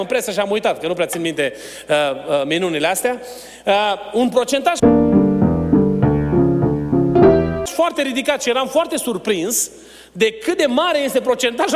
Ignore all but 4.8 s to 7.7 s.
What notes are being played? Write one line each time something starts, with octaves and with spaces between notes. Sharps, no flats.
E2 A#3 D4
D3 G3
E2
D3 G3
D2
C#3 F3
D2
C#3 F3
F4
E2 E4 G4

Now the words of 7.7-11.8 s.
foarte ridicat și eram foarte surprins de cât de mare este procentajul